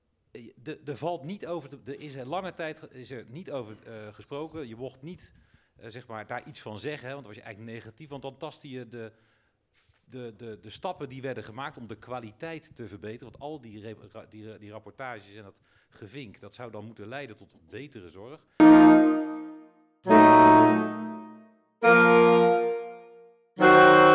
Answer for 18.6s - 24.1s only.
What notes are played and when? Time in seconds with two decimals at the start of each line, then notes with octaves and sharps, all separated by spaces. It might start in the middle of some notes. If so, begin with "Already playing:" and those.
Already playing: F3 A#3 D#4
20.05 A#2 F#3 A3 D#4
21.82 F3 A#3 F4 A#4
23.58 D#3 F#3 C4 F#4 C5